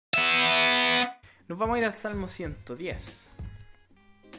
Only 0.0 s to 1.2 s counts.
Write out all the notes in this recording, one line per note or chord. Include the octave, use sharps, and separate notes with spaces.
B3 E5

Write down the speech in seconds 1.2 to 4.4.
Nos vamos a ir al Salmo 110.